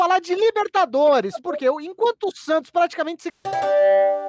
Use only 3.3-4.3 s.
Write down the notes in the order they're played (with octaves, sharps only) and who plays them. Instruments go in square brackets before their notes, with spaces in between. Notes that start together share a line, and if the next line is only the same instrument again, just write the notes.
[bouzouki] G4
E4
D4 G4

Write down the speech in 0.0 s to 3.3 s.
falar de Libertadores, porque enquanto o Santos praticamente se